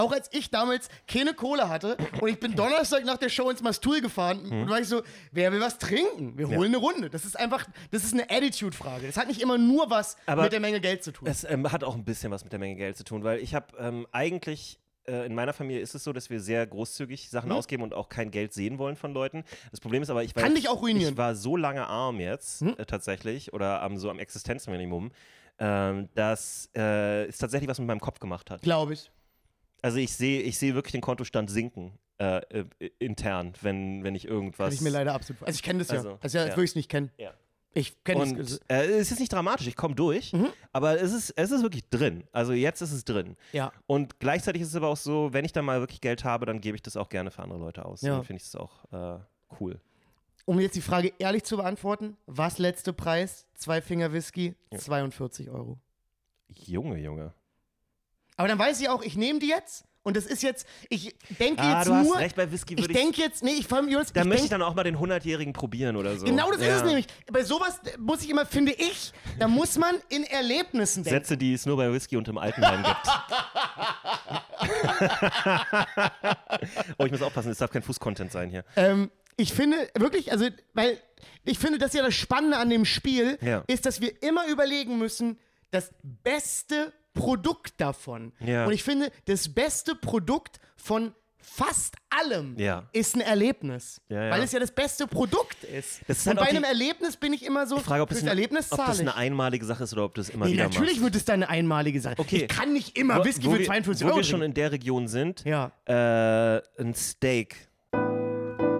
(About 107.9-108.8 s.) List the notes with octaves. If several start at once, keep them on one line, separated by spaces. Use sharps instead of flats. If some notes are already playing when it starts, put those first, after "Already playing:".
A2 E3 B3 D4 B4
A2 E3 B3 D4 B4